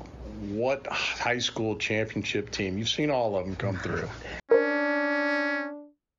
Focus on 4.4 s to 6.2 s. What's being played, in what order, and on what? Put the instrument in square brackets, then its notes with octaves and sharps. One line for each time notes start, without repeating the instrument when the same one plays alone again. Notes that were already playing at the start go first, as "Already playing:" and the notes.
[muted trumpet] C#4 [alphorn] D4 [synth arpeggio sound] A#4 C5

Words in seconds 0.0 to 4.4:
what high school championship team? You've seen all of them come through.